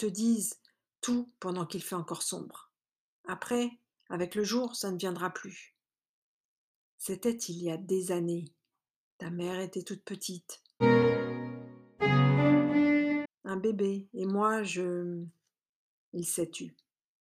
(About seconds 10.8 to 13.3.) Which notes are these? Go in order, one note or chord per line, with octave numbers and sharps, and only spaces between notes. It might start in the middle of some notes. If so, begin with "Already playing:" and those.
Already playing: B2 G#3 C#4 A#4
C#3 F#3 B3 G#4
D4
D4